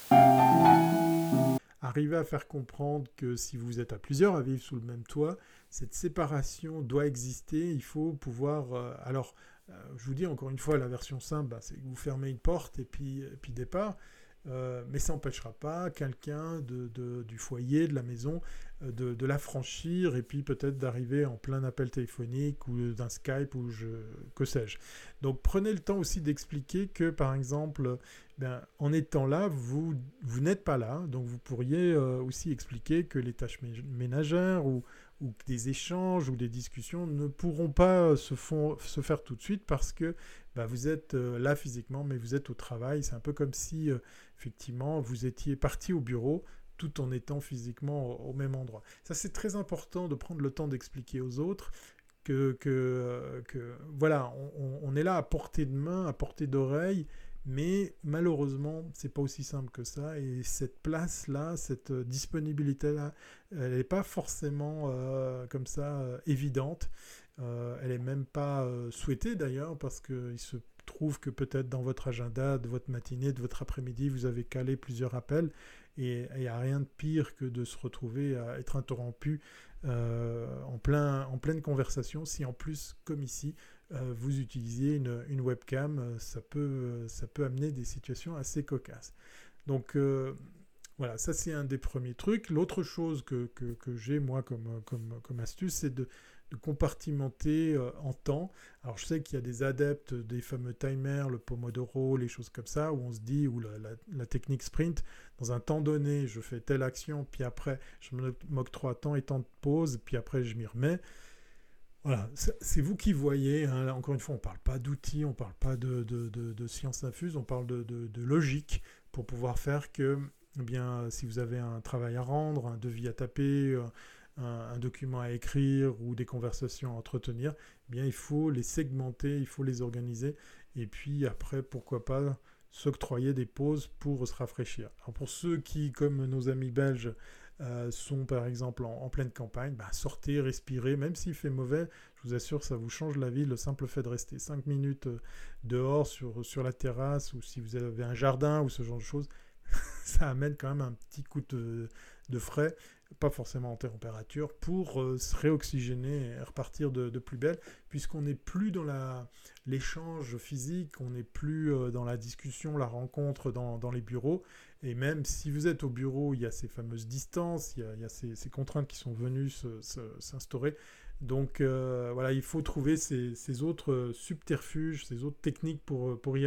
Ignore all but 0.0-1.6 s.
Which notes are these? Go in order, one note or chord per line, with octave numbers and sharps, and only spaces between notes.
C3 F5 G5
G5 A5
E3
A5
F#5 G#5
E3
C3